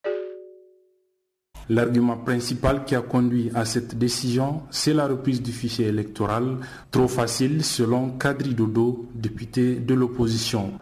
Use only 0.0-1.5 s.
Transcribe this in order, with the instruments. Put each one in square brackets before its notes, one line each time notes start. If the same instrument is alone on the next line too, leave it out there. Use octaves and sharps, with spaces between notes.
[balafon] F#4 G#4 D5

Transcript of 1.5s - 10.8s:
L'argument principal qui a conduit à cette décision, c'est la reprise du fichier électoral, trop facile selon Kadri Dodo, député de l'opposition.